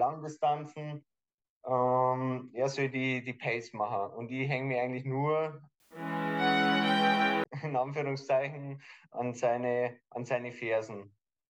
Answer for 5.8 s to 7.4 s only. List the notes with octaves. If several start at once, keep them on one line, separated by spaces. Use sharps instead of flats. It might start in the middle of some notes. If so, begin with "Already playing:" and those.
E3 G#3 C#4
F#5
G5